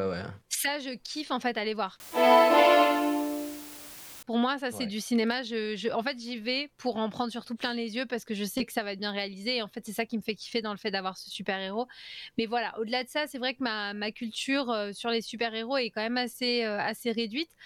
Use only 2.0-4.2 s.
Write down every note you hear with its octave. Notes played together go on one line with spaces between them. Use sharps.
B3 E4 A4
D4 F4 A4